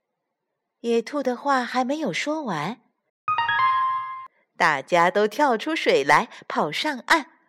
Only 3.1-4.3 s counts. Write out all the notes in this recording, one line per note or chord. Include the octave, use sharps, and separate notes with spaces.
D#6
A#5
G#6
C6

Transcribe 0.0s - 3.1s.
野兔的话还没有说完，